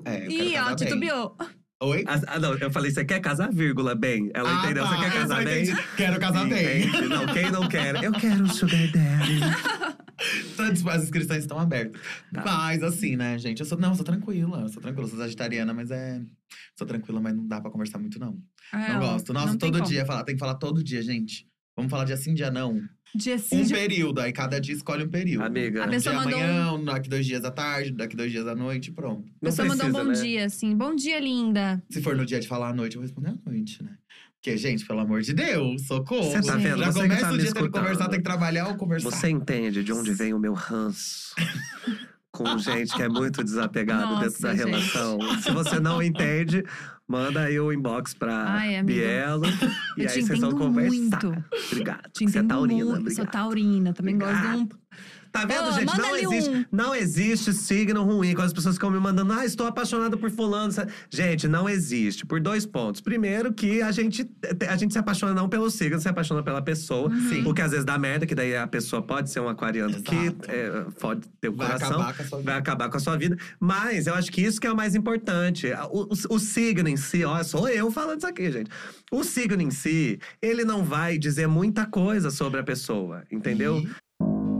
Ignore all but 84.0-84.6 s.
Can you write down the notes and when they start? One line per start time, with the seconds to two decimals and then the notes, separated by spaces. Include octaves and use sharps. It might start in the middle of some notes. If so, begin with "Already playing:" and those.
84.20 G#1